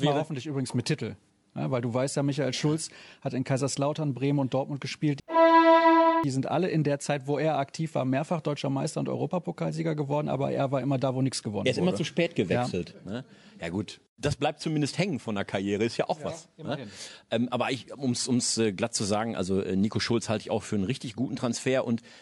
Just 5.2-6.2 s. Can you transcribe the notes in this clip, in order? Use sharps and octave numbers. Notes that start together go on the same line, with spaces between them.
E4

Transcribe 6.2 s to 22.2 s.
Die sind alle in der Zeit, wo er aktiv war, mehrfach deutscher Meister und Europapokalsieger geworden, aber er war immer da, wo nichts gewonnen wurde. Er ist wurde. immer zu spät gewechselt. Ja. Ne? ja gut, das bleibt zumindest hängen von der Karriere, ist ja auch ja, was. Ne? Ähm, aber ich, ums, ums äh, glatt zu sagen, also äh, Nico Schulz halte ich auch für einen richtig guten Transfer und